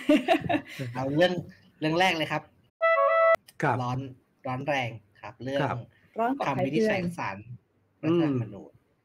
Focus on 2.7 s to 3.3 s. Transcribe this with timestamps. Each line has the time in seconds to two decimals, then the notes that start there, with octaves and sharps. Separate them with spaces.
2.82 E5
2.97 C#5
3.09 E5